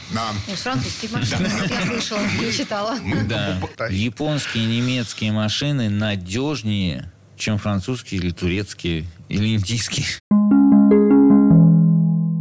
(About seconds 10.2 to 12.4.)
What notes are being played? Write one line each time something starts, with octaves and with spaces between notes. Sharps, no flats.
G#3
C#4
G#3
G#4
C#4
G#3
E3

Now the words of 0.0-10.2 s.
а, Ну, с французских машин, я слышала, не читала. Да. Японские и немецкие машины надежнее, чем французские или турецкие, или индийские,